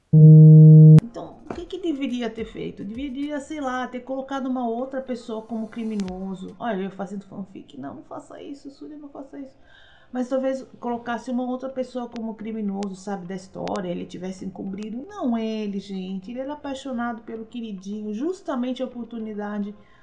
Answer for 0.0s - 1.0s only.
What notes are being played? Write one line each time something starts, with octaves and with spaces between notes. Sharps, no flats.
D#3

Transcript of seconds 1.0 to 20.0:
Então, o que, que deveria ter feito? Deveria, sei lá, ter colocado uma outra pessoa como criminoso. Olha, eu fazendo fanfic. Não, não faça isso, Surya, não faça isso mas talvez colocasse uma outra pessoa como criminoso, sabe, da história, ele tivesse encobrido. Não ele, gente. Ele era apaixonado pelo queridinho, justamente a oportunidade